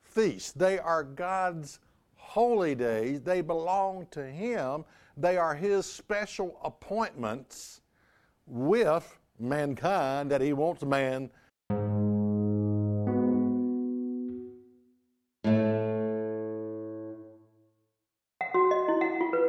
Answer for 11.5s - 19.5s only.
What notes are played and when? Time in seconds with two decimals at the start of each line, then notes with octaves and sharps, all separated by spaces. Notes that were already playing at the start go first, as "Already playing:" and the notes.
11.70 G#2
13.07 B3 F#4
15.44 A2 A3
18.41 F#5
18.54 F#4
18.71 D#5
18.88 E4
19.01 F#5
19.21 F4
19.33 B4